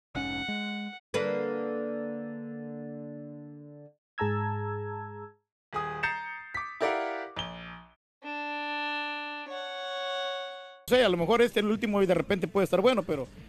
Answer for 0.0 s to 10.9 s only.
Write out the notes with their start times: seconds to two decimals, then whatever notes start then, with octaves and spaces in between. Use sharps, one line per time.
0.15 F1 G#2 C#4 F#5
0.48 G#3
1.14 D3 A#3 B4
4.18 G#2 G#4 A5 A#5 E6 G#6
5.73 D#1 G#4 D#6
6.03 A#5 G6 A6 C7 C#7 E7
6.55 D6 B6
6.81 E4 G4 A#4 D5 F5 F#5
7.37 A#1 G7
8.23 D4
9.49 C#5 F#5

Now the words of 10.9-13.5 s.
sé, a lo mejor este el último y de repente puede estar bueno, pero,